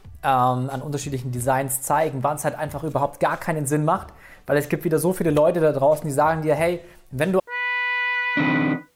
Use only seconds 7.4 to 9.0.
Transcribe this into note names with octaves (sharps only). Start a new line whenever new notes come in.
B4
D#3 C4 D4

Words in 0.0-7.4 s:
ähm, an unterschiedlichen Designs zeigen, wann es halt einfach überhaupt gar keinen Sinn macht, weil es gibt wieder so viele Leute da draußen, die sagen dir, hey, wenn du